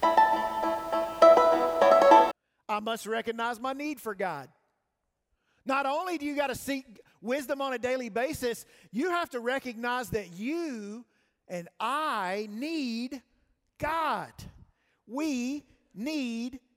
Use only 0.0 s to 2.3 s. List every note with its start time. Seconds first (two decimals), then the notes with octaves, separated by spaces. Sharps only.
0.02 A3 E4 B5
0.17 A5
0.33 A3 E4
0.63 A3 E4
0.92 A3 E4
1.22 E3 B3 E4 E5
1.37 B4
1.52 E3 B3 E4
1.81 E3 B3 E4 C#5
1.91 E5
2.02 C#5
2.11 E3 B3 E4 A4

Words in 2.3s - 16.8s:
I must recognize my need for God. Not only do you got to seek wisdom on a daily basis, you have to recognize that you and I need God. We need